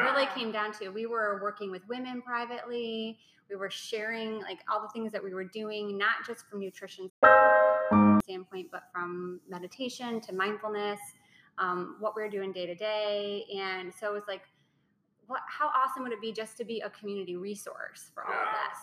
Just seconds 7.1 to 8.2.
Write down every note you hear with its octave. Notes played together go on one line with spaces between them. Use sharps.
C5 D#5 G#5 E6 G6 A#6
G#2 D6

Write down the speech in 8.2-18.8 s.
standpoint, but from meditation to mindfulness, um, what we're doing day to day. And so it was like, what? How awesome would it be just to be a community resource for all of that?